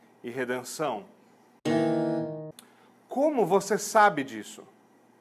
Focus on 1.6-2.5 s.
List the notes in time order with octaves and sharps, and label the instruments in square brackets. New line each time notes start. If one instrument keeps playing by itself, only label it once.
[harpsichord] A#2 E3 [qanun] D#3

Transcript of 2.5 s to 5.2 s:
Como você sabe disso?